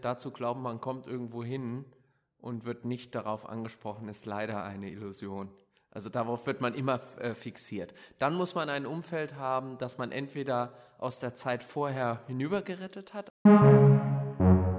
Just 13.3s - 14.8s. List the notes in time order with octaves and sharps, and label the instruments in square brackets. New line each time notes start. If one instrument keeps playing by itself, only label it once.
[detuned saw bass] G#3
C#3
F#2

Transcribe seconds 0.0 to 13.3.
Dazu glauben, man kommt irgendwo hin und wird nicht darauf angesprochen, ist leider eine Illusion. Also darauf wird man immer äh, fixiert. Dann muss man ein Umfeld haben, das man entweder aus der Zeit vorher hinübergerettet hat,